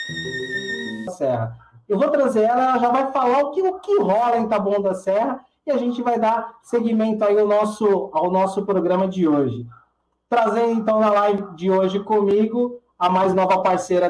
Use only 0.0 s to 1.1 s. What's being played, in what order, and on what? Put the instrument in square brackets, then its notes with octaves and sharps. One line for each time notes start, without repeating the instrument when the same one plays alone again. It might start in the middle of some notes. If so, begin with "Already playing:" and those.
Already playing: [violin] A#6
[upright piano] E2
C3
C3
[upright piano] G3 [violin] A#6
[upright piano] A#3
A2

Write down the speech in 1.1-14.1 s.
Serra. Eu vou trazer ela, ela já vai falar o que, o que rola em Tabuão da Serra e a gente vai dar seguimento aí ao nosso, ao nosso programa de hoje. Trazendo então na live de hoje comigo a mais nova parceira